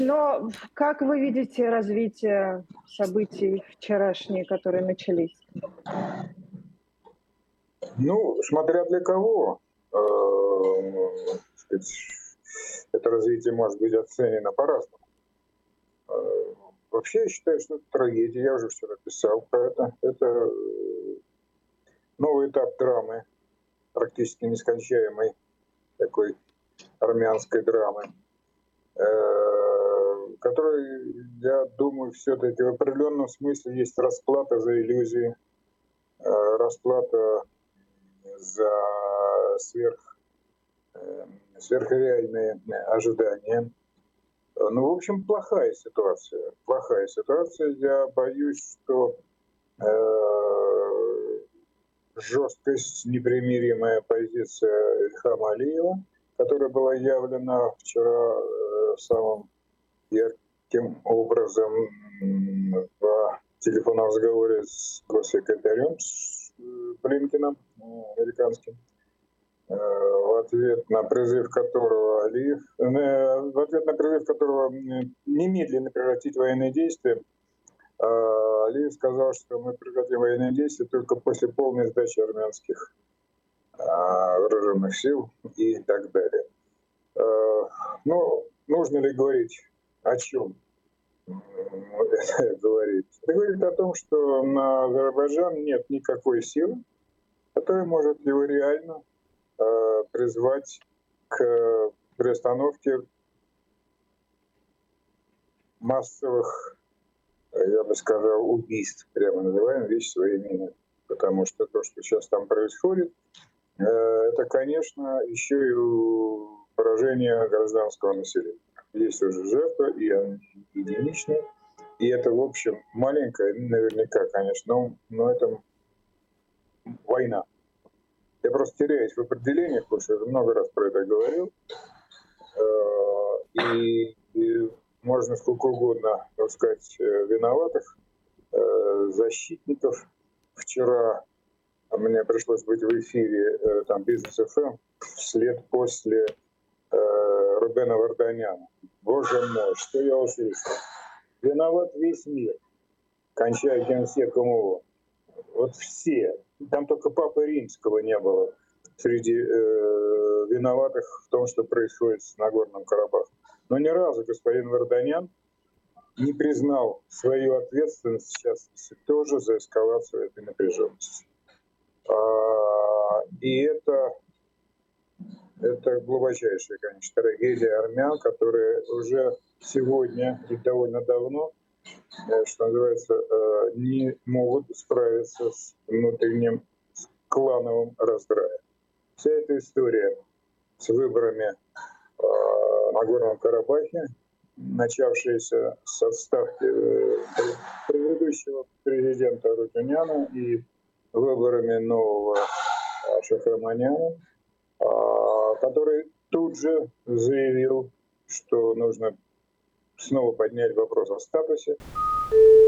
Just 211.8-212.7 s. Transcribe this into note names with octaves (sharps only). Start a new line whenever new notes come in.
D#6
A4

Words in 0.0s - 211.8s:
но как вы видите развитие событий вчерашние, которые начались? Ну, смотря для кого. Э, это развитие может быть оценено по-разному. Э, вообще, я считаю, что это трагедия. Я уже все написал про это. Это э, новый этап драмы, практически нескончаемой такой армянской драмы, которой, я думаю, все-таки в определенном смысле есть расплата за иллюзии, расплата за сверх, э, сверхреальные ожидания. Ну, в общем, плохая ситуация. Плохая ситуация. Я боюсь, что э, жесткость, непримиримая позиция Ильхама Алиева, которая была явлена вчера э, самым ярким образом в телефонном разговоре с госсекретарем, Блинкиным, э, американским, э, в ответ на призыв которого Алиев, э, в ответ на призыв которого немедленно прекратить военные действия, Алиев сказал, что мы прекратим военные действия только после полной сдачи армянских вооруженных сил и так далее. Ну, нужно ли говорить о чем? говорит. Это говорит о том, что на Азербайджан нет никакой силы, которая может его реально э, призвать к приостановке массовых, я бы сказал, убийств, прямо называем вещи своими именами. Потому что то, что сейчас там происходит, э, это, конечно, еще и поражение гражданского населения. Есть уже жертва, и она единичная. И это, в общем, маленькая, наверняка, конечно, но, но это война. Я просто теряюсь в определениях, потому что я много раз про это говорил. Э, и, и можно сколько угодно, сказать, э, виноватых, э, защитников. Вчера мне пришлось быть в эфире там бизнес ФМ вслед после Рубена Варданяна. Боже мой, что я услышал. Виноват весь мир, кончая генсеком его. Вот все. Там только Папы Римского не было среди э, виноватых в том, что происходит с Нагорным Карабахом. Но ни разу господин Варданян не признал свою ответственность сейчас тоже за эскалацию этой напряженности. А, и это это глубочайшая, конечно, трагедия армян, которые уже сегодня и довольно давно, что называется, э, не могут справиться с внутренним клановым раздраем. Вся эта история с выборами э, на Горном Карабахе, начавшаяся с отставки предыдущего президента Рутюняна и выборами нового Шахраманяна, который тут же заявил, что нужно снова поднять вопрос о статусе